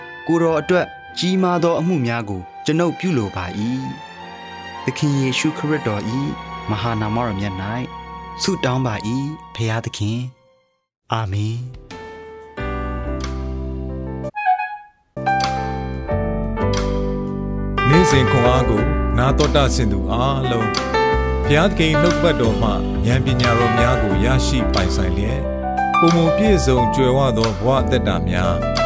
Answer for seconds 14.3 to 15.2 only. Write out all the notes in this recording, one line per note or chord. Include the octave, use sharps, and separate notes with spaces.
G#5
F#5
G#5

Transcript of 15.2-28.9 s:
နေ့စဉ်ခွန်အားကိုနာတော်တာဆင်သူအားလုံးဘုရားသခင်နှုတ်ပတ်တော်မှဉာဏ်ပညာတော်များကိုရရှိပိုင်ဆိုင်လျက်ပုံပုံပြည့်စုံကြွယ်ဝသောဘဝအသက်တာများ